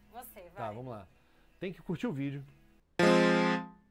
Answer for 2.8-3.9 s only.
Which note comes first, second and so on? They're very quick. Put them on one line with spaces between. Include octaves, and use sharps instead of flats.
F3 G#3 C4